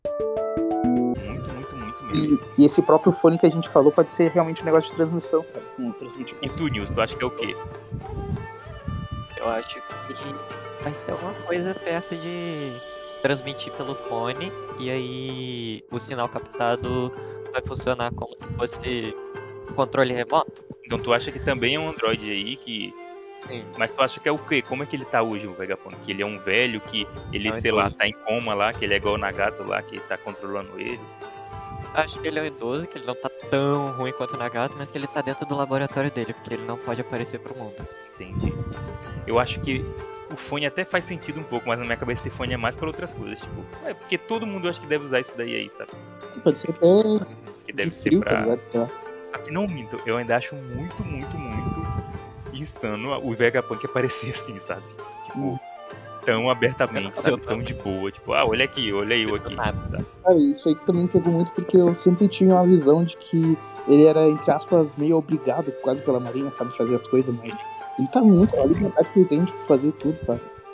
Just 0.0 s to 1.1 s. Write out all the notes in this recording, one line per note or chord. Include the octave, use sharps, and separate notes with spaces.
D5
A4
E5
E4
F#5
B3
F#4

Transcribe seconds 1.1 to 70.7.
Muito, muito, muito mesmo. E, e esse próprio fone que a gente falou pode ser realmente um negócio de transmissão, sabe? Um transmitir E tu, Nils, tu acha que é o quê? Eu acho que vai ser alguma coisa perto de transmitir pelo fone e aí o sinal captado vai funcionar como se fosse controle remoto. Então tu acha que também é um Android aí que. Sim. Mas tu acha que é o quê? Como é que ele tá hoje, o Vegapunk? Que ele é um velho, que ele, Não, sei lá, tá em coma lá, que ele é igual o Nagato lá, que tá controlando eles. Acho que ele é um idoso, que ele não tá tão ruim quanto o Nagato, mas que ele tá dentro do laboratório dele, porque ele não pode aparecer pro mundo. Entendi. Eu acho que o fone até faz sentido um pouco, mas na minha cabeça esse fone é mais pra outras coisas. Tipo, é porque todo mundo acho que deve usar isso daí aí, sabe? Pode ser até Que deve de ser frio, pra. tá que não minto, eu ainda acho muito, muito, muito insano o Vegapunk aparecer assim, sabe? Tipo, Hum. tão abertamente, sabe? Tão de boa. Tipo, ah, olha aqui, olha eu aqui. Nada. Cara, isso aí também me pegou muito porque eu sempre tinha uma visão de que ele era, entre aspas, meio obrigado quase pela marinha, sabe? Fazer as coisas, mas ele tá muito, a liberdade que ele tem de fazer tudo, sabe?